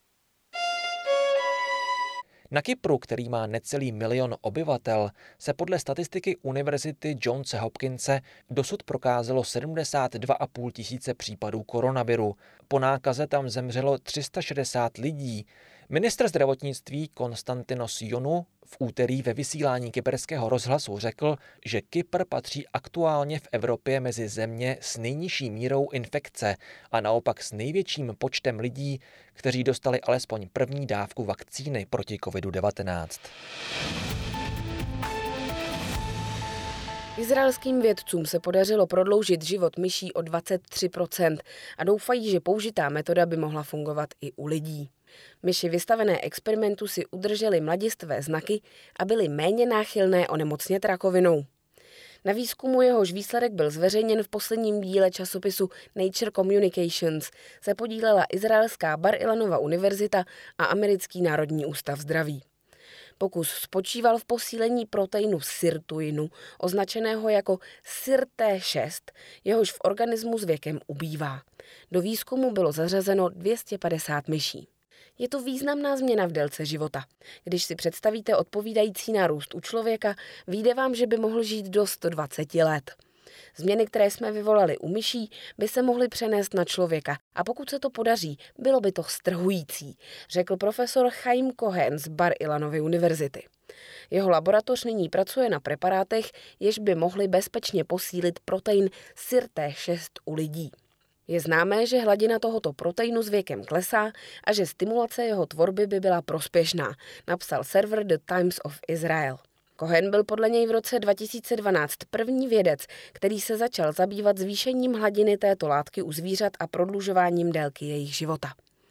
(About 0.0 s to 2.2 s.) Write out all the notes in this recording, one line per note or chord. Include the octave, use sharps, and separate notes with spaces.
F5
C#5
B5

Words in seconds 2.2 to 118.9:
Na Kypru, který má necelý milion obyvatel, se podle statistiky Univerzity Johnse Hopkinse dosud prokázalo 72,5 tisíce případů koronaviru. Po nákaze tam zemřelo 360 lidí. Ministr zdravotnictví Konstantinos Jonu v úterý ve vysílání kyperského rozhlasu řekl, že Kypr patří aktuálně v Evropě mezi země s nejnižší mírou infekce a naopak s největším počtem lidí, kteří dostali alespoň první dávku vakcíny proti COVID-19. Izraelským vědcům se podařilo prodloužit život myší o 23% a doufají, že použitá metoda by mohla fungovat i u lidí. Myši vystavené experimentu si udržely mladistvé znaky a byly méně náchylné onemocnět rakovinou. Na výzkumu jehož výsledek byl zveřejněn v posledním díle časopisu Nature Communications se podílela izraelská Bar Ilanova univerzita a Americký národní ústav zdraví. Pokus spočíval v posílení proteinu sirtuinu, označeného jako SIRT6, jehož v organismu s věkem ubývá. Do výzkumu bylo zařazeno 250 myší. Je to významná změna v délce života. Když si představíte odpovídající nárůst u člověka, vyjde vám, že by mohl žít do 120 let. Změny, které jsme vyvolali u myší, by se mohly přenést na člověka a pokud se to podaří, bylo by to strhující, řekl profesor Chaim Cohen z Bar Ilanovy univerzity. Jeho laboratoř nyní pracuje na preparátech, jež by mohly bezpečně posílit protein SIRT6 u lidí. Je známé, že hladina tohoto proteinu s věkem klesá a že stimulace jeho tvorby by byla prospěšná, napsal server The Times of Israel. Cohen byl podle něj v roce 2012 první vědec, který se začal zabývat zvýšením hladiny této látky u zvířat a prodlužováním délky jejich života.